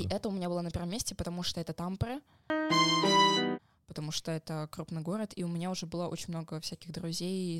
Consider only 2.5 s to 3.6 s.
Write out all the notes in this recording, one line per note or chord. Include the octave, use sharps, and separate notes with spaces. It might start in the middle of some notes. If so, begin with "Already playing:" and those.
Already playing: D#4
E3 C6
G3 B5
B3